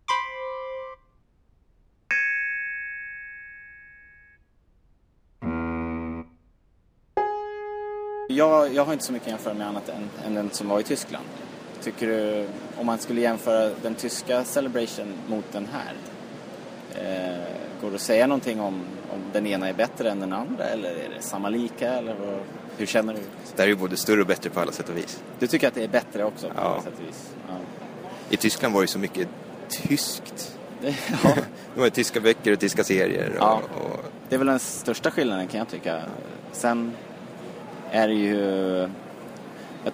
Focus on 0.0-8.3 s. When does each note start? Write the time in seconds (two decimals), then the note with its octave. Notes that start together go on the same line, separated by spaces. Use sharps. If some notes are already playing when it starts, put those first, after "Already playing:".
0.08 C5 B5 C6 D6
2.11 G#6 A#6 C#7 D#7 E7
5.41 E2
7.17 G#4